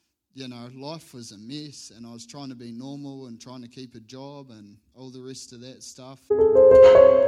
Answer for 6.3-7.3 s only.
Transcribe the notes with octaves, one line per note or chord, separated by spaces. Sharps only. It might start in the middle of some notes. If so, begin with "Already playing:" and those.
Already playing: G#4
A4
C5
C5
C#5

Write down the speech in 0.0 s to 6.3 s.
you know, life was a mess and I was trying to be normal and trying to keep a job and all the rest of that stuff.